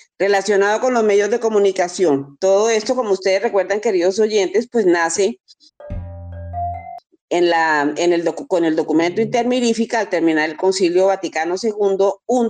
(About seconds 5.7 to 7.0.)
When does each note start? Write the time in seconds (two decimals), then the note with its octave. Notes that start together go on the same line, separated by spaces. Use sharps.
5.80 D5
5.90 F2
6.32 D5
6.53 F5
6.74 F#5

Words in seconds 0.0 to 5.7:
relacionado con los medios de comunicación. Todo esto, como ustedes recuerdan, queridos oyentes, pues nace